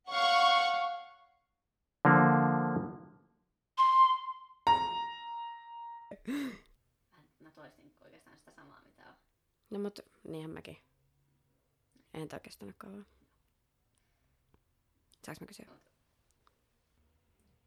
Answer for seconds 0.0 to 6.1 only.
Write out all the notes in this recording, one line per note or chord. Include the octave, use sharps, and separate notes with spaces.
C#5 F5 F#5 C#6
D3 F3 A#3
C6
A#5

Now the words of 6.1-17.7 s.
Okay. Mä toistin oikeastaan sitä samaa, mitä on. No mut niinhän mäkin. Eihän tää kestänyt kauan. Saanko mä kysyä?